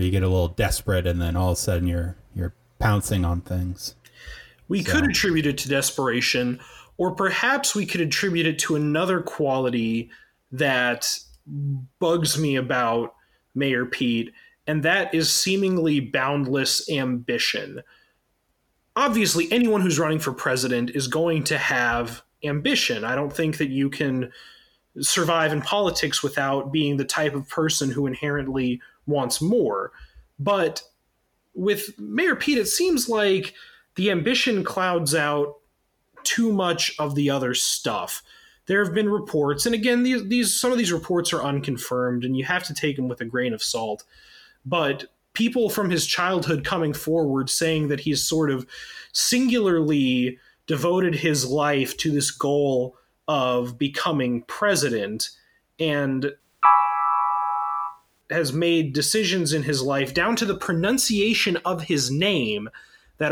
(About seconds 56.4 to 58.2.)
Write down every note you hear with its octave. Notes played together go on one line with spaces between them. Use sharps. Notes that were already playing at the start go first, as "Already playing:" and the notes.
G#5 B5 C#6 D6 E6